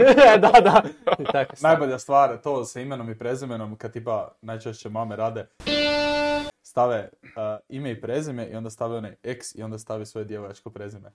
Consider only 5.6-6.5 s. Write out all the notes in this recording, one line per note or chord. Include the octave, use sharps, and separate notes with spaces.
D4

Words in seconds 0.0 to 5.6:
da, da. I tako sad. Najbolja stvar, to sa imenom i prezimenom, kad tipa najčešće mame rade,